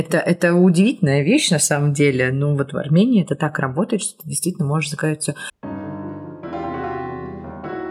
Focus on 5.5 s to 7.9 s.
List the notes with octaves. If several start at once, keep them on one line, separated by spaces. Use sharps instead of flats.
G2 C#4 D#4
D3
F3
F3
E2 D4 E4
F4 G4
C3 F4 G4
E4 F#4
C3 F4 G4
E2
G3
D#2
D#3 E4 F#4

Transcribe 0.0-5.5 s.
Это, это удивительная вещь на самом деле. Ну, вот в Армении это так работает, что ты действительно можешь заказать все.